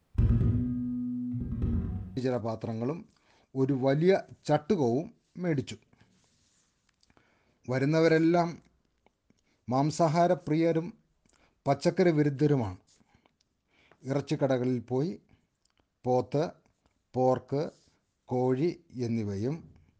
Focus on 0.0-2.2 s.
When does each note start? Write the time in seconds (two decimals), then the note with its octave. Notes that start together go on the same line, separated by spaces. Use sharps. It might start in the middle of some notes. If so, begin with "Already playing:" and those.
0.18 A#2
0.29 A#2
0.40 B2
1.40 B2
1.51 A#2
1.62 F2
1.73 F#2
1.84 F#2